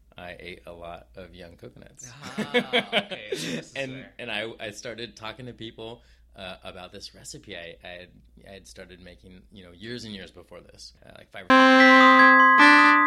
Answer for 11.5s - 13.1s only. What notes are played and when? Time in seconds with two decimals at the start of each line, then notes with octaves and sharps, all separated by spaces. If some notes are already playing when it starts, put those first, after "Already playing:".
Already playing: C4 G#6
11.60 C6
11.80 B6
12.00 D#6
12.19 G#6
12.40 C6
12.59 D4 B6
12.79 D#6